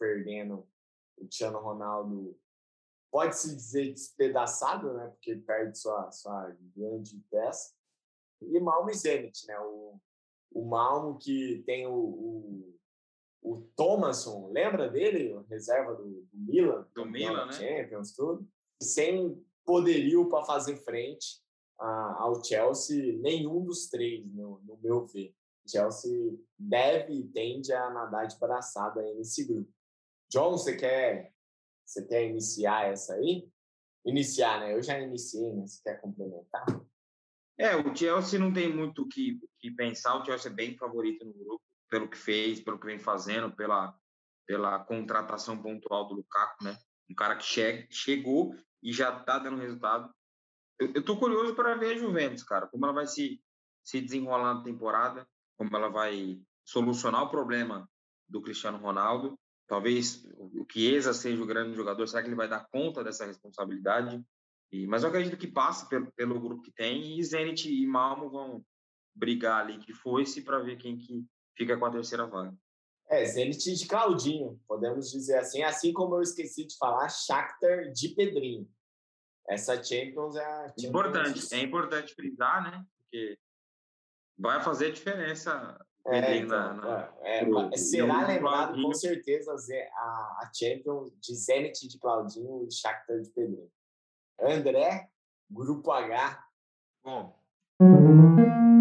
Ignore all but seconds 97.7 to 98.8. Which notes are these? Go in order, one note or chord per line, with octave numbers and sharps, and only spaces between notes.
F#3
D3
D#3
E3
A#3